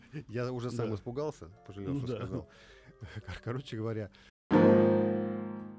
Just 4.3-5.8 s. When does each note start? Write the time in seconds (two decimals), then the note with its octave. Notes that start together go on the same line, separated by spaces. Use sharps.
4.51 G#2 D#3 F3 A#3